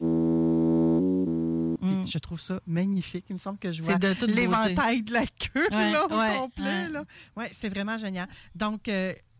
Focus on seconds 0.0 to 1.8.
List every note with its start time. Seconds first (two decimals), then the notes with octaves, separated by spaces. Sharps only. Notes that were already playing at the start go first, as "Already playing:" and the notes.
Already playing: E2
1.00 F#2
1.26 E2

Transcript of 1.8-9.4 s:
Mm. Je trouve ça magnifique. Il me semble que je vois l'éventail de la queue là, au complet. Là. Ouais, c'est vraiment génial. Donc, euh,